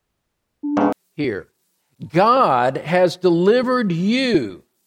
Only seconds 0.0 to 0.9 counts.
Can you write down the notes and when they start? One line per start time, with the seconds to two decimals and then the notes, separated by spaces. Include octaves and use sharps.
0.63 D4
0.77 F2 G#2 C#3 G#3 B3 C#4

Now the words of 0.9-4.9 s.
here. God has delivered you